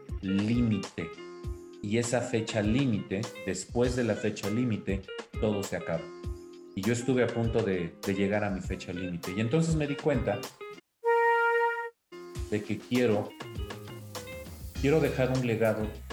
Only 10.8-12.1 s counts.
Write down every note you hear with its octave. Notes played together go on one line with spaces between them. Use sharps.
A#4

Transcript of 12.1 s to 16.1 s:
de que quiero, quiero dejar un legado